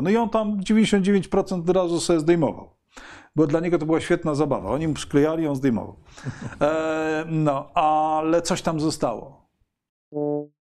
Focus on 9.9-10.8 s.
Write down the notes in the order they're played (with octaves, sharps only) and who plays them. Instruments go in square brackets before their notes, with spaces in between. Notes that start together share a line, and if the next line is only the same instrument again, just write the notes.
[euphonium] D3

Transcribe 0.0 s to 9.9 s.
No i on tam 99% od razu sobie zdejmował. Bo dla niego to była świetna zabawa. Oni mu przyklejali, on zdejmował. E, no, ale coś tam zostało.